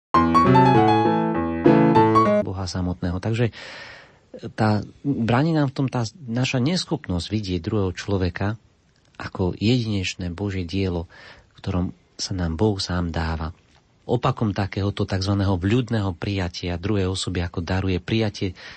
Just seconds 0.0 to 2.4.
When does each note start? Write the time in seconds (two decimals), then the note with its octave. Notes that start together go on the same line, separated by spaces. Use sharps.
0.14 E2 C6
0.35 C#6
0.44 C3 F#3
0.55 A5
0.65 G#5
0.74 A2 F#5
0.88 G#5
1.05 E3 A3
1.35 E2
1.64 C#3 E3 A3
1.95 A2 A5
2.15 C#6
2.25 G#3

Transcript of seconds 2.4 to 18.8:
Boha samotného. Takže tá, bráni nám v tom tá naša neschopnosť vidieť druhého človeka ako jedinečné Božie dielo, v ktorom sa nám Boh sám dáva. Opakom takéhoto tzv. vľudného prijatia druhej osoby ako daruje prijatie